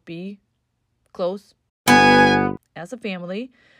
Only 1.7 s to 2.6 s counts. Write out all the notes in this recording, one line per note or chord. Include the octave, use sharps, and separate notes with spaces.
G1 B3 G#5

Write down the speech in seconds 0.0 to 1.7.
be close